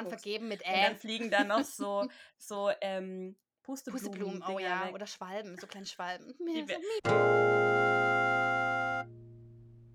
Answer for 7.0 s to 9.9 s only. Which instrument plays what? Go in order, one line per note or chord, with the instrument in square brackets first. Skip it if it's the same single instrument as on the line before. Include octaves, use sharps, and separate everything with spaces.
[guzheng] A#2 G#3 [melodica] C4 F5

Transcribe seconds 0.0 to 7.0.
guckst. vergeben mit Und dann fliegen da noch so, so ähm, Pusteblumen. Pusteblumen, oh ja, weg. oder Schwalben, so kleine Schwalben. Die so.